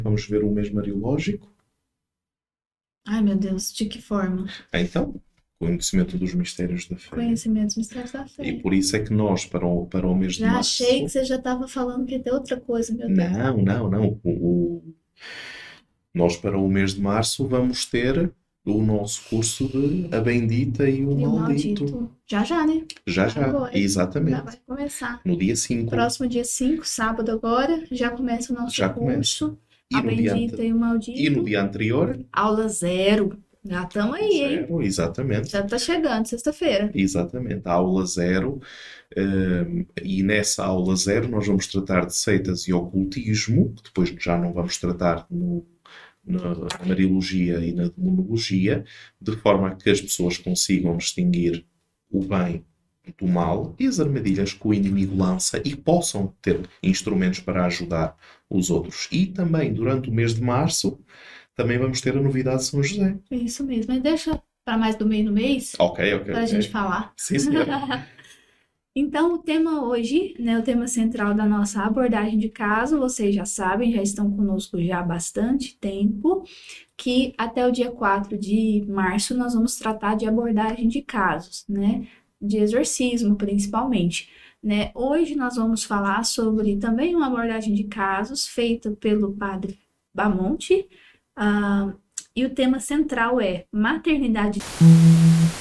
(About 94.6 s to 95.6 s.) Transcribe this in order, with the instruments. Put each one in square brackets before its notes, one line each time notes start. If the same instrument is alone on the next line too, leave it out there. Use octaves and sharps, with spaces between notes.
[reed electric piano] E3